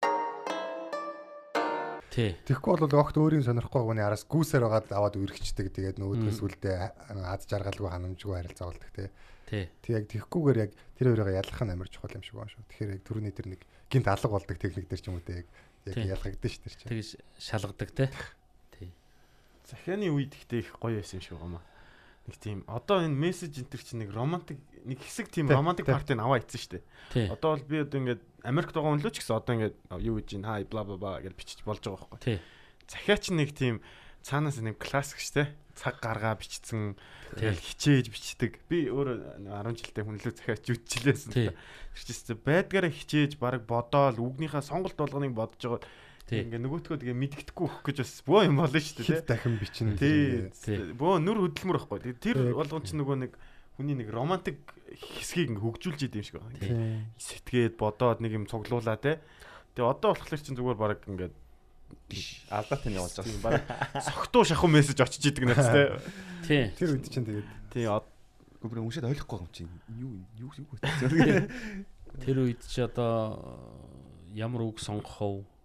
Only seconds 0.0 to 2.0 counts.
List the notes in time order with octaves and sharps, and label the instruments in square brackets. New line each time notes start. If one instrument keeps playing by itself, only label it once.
[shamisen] D#3 G#4 C#5 [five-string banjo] A#5
[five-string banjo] E4 C5
D5
[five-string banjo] D#3 D4 F4 [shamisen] F3 F#3 A#3